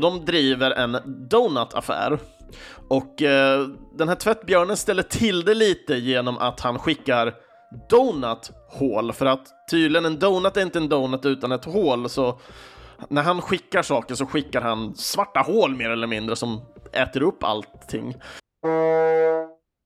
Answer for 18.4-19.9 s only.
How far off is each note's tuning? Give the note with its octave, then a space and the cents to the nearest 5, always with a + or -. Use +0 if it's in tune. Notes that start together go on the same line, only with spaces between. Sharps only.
E3 -40